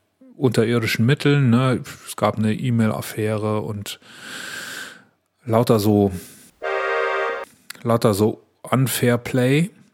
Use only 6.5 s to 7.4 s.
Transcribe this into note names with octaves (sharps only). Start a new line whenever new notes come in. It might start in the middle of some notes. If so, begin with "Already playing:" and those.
G4 A#4 C5 C#5 D#5 F5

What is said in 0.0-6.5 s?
unterirdischen Mitteln. Ne? Es gab eine E-Mail-Affäre und lauter so,